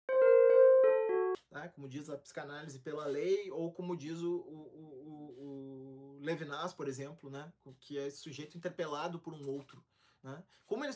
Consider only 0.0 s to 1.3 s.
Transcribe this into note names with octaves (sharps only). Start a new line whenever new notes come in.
C5
A#4
C5
A4
F#4